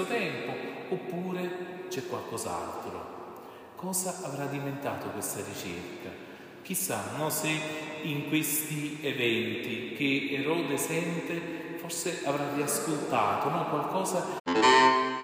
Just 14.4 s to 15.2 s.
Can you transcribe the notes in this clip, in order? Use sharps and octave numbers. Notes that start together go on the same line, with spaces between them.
F2
A2
C3